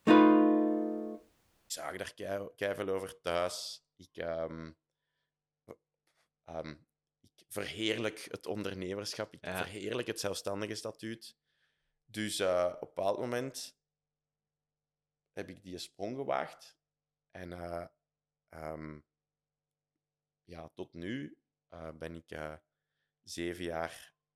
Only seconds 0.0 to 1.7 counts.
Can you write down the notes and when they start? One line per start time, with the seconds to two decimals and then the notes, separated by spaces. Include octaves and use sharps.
0.07 A3 D#4 F4 B4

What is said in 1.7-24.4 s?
zag daar kei, over thuis. Ik, ehm, ehm, ik verheerlijk het ondernemerschap. Ik Ja. verheerlijk het zelfstandige statuut. Dus eh, op een bepaald moment heb ik die sprong gewaagd. En eh, ehm, ja, tot nu eh, ben ik zeven jaar